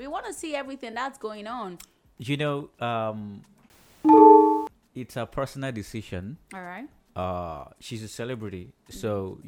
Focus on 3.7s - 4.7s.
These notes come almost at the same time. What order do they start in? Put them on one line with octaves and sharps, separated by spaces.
D#4 A5 A4 G#4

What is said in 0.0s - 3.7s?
We want to see everything that's going on. You know, um,